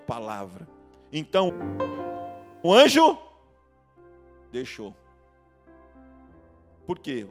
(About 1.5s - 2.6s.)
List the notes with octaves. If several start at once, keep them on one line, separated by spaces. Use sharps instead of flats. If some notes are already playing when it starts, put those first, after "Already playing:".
Already playing: F3 A3
G2
C5
F4